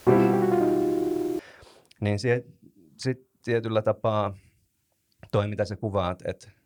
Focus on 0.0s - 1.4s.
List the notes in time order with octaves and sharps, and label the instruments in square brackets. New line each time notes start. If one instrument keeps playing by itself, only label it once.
[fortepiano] B2 G3 C4 E4 [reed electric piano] F#4
[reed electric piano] F4
F#4
G4
F#4
F4
D#4